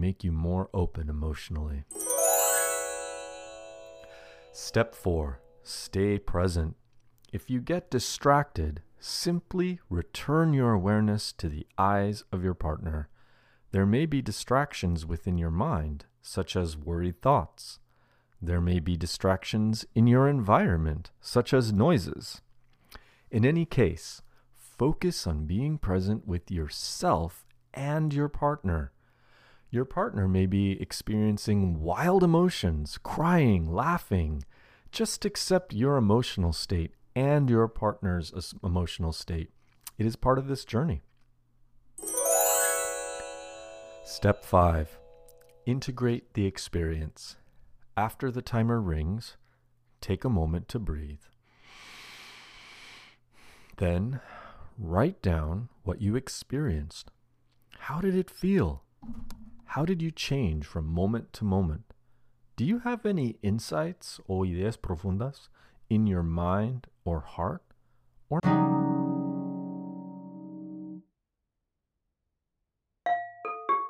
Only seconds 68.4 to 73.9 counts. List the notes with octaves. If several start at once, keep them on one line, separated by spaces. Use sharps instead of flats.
C#3 F#3 G3 D#4
F5
A4
G4